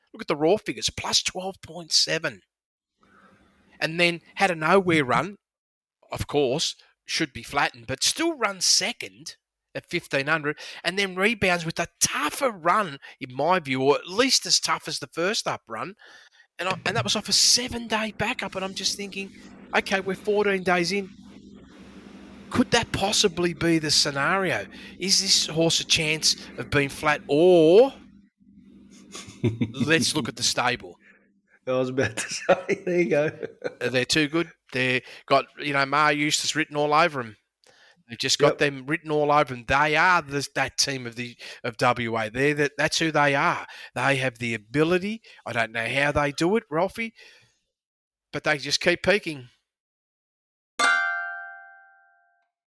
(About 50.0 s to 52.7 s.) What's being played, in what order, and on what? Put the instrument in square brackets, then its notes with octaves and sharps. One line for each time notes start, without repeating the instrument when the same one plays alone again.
[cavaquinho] F5 G5 [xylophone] D6 F6 F#6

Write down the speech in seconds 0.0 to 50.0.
Look at the raw figures, plus twelve point seven, and then had a nowhere run. Of course, should be flattened, but still runs second at 1500 and then rebounds with a tougher run in my view or at least as tough as the first up run and, I, and that was off a seven day backup and i'm just thinking okay we're 14 days in could that possibly be the scenario is this horse a chance of being flat or let's look at the stable I was about to say. There you go. they're too good. They're got you know Maher Eustace written all over them. They've just got Yep. them written all over them. They are this, that team of the of WA. They're that, that's who they are. They have the ability. I don't know how they do it, Ralphie, but they just keep peaking.